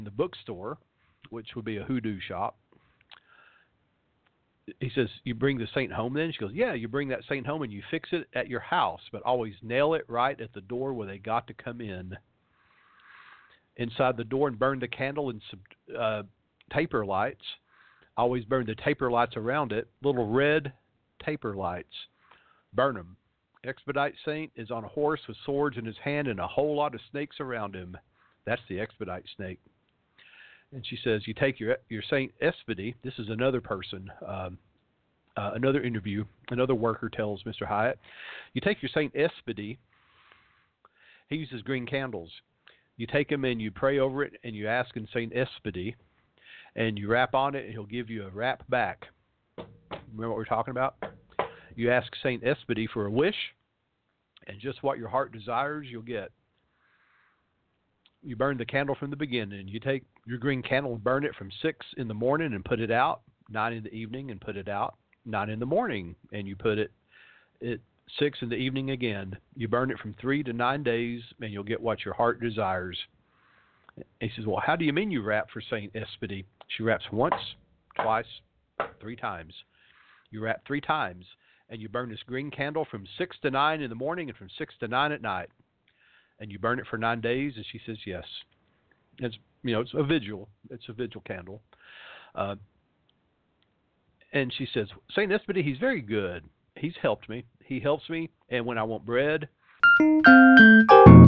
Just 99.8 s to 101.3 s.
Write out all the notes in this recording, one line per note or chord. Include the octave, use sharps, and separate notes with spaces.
F6
D#4
C4 F5 F6 G6
A3 G6
G4 A#4 C5 G5 G#5 D6
F2 B2 F3 A3 D#4 C#6